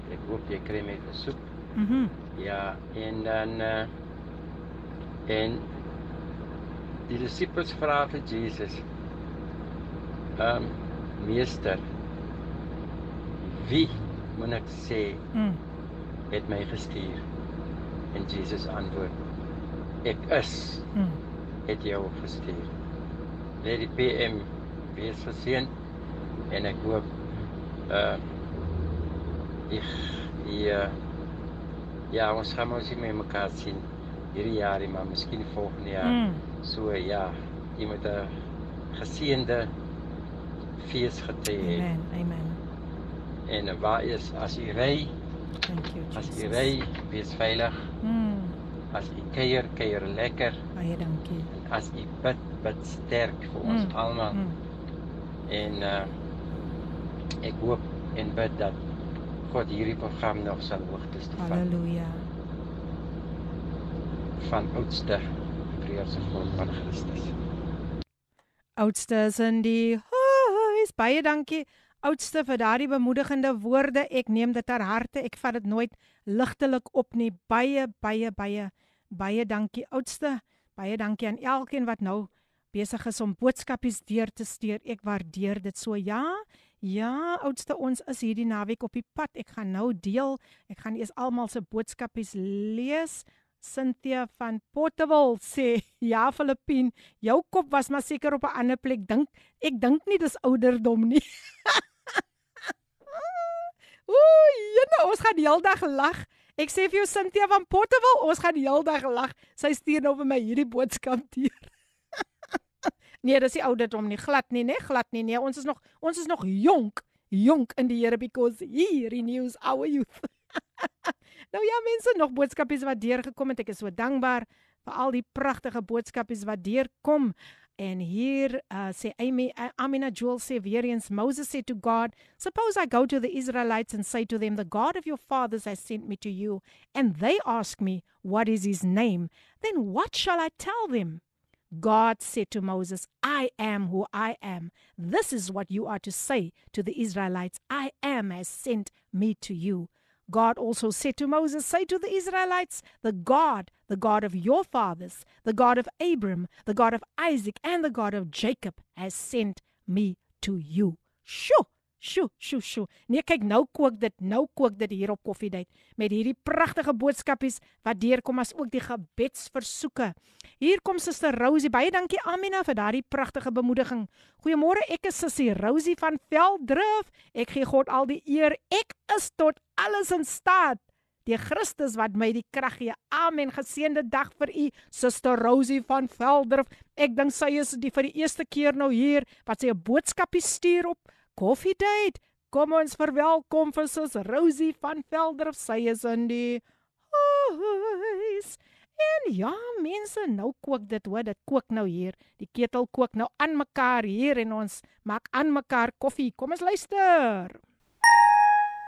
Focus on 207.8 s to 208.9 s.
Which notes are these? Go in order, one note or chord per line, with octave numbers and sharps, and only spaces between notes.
G#5 A#5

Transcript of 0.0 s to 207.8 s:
Ek hoop jy kry my versoek. Mhm. Ja, en dan uh, en die disippels vra vir Jesus. Ehm um, meester, wie moet ek sê Mm. het my gestuur? En Jesus antwoord: Ek is Mm. het jou gestuur. Lady PM, wees verseën en ek hoop uh ek die uh, ja, ons gaan nie meer mekaar sien hierdie jaar maar miskien volgende jaar. Mm. So ja, jy moet 'n geseënde fees gete hê. Amen. Amen. En waar is as jy ry, Thank you. as jy Jesus. ry, wees veilig. Mm. As jy kuier, kuier lekker. Baie dankie. As jy bid, bid sterk vir ons Mm, almal. Mm. En uh ek hoop en bid dat God hierdie program nog sal hoogtes toe vat Halleluja. van oudste Hebreëse volk van Christus. Oudste is in die huis. Baie dankie. Oudste vir daardie bemoedigende woorde. Ek neem dit ter harte. Ek vat dit nooit ligtelik op nie. Baie baie baie baie dankie oudste. Baie dankie aan elkeen wat nou besig is om boodskapies deur te stuur. Ek waardeer dit so. Ja. Ja, oudste, ons is hierdie naweek op die pad. Ek gaan nou deel. Ek gaan eers almal se boodskapies lees. Cynthia van Potterwil sê, "Ja, Filippien, jou kop was maar seker op 'n ander plek. Dink, ek dink nie dis ouderdom nie." Ooh, jene, ons gaan die hele dag lag. Ek sê vir jou Cynthia van Potterwil, ons gaan die hele dag lag. Sy stuur nou vir my hierdie boodskap deur. Nee, dis die ouderdom nie, glad nie, nee, glad nie. Nee, ons is nog ons is nog jonk, jonk in die Here because he renews our youth. Nou ja, mense, nog boodskapies wat deurgekom het. Ek is so dankbaar vir al die pragtige boodskapies wat deurkom. En hier uh, sê Amy uh, Amina Jewel sê weer eens Moses said to God, suppose I go to the Israelites and say to them the God of your fathers has sent me to you and they ask me what is his name, then what shall I tell them? God said to Moses, I am who I am. This is what you are to say to the Israelites I am has sent me to you. God also said to Moses, Say to the Israelites, The God, the God of your fathers, the God of Abram, the God of Isaac, and the God of Jacob has sent me to you. Sure. Sjoe, sjoe, sjoe. Nee, kyk nou kook dit, nou kook dit hier op Koffiedייט met hierdie pragtige boodskapies wat deurkom as ook die gebedsversoeke. Hier kom Suster Rosie. Baie dankie Amina vir daardie pragtige bemoediging. Goeiemôre, ek is Sussie Rosie van Veldrif. Ek gee God al die eer. Ek is tot alles in staat. Die Christus wat my die krag gee. Amen. Geseënde dag vir u, Suster Rosie van Veldrif. Ek dink sy is die vir die eerste keer nou hier wat sy 'n boodskapie stuur op Coffee Date. Kom ons verwelkom vir sus Rosie van Veldrif. Sy is in die huis. En ja, mense, nou kook dit, hoor, dit kook nou hier. Die ketel kook nou aan mekaar hier en ons maak aan mekaar koffie. Kom ons luister.